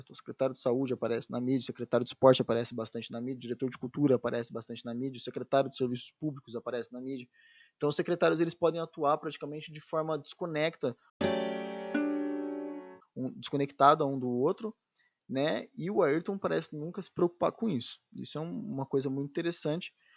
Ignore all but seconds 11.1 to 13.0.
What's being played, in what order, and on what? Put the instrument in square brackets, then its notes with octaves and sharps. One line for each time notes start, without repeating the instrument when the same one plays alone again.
[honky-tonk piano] F#3 A3 C#4 [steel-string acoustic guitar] G4 D5
[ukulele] D4